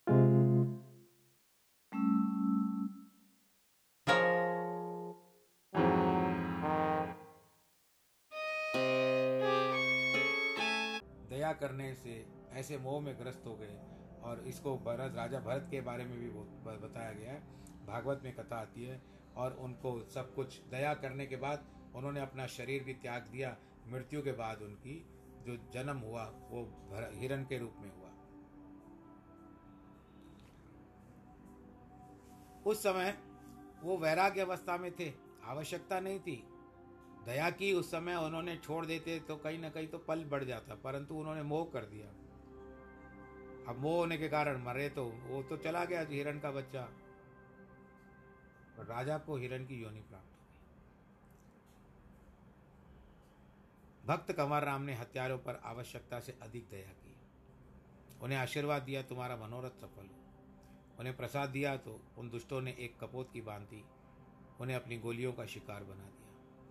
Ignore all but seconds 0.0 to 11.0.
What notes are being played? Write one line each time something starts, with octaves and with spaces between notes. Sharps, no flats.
C3 G#3 F4
G3 A3 C#4 E6
F3 G#3 A#4 C#5
F2 G#2 E3 F#3
D#3
D#5
C3
G4 G#4
C#6
C#4 G#4 A4
A3 E5 G#5 A5